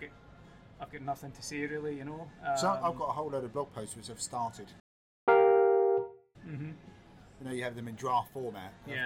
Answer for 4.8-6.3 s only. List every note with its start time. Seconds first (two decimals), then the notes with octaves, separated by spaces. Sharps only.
5.28 G4 A#4 F5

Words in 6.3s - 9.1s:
Mm-hmm. You know, you have them in draft format. I've Yeah.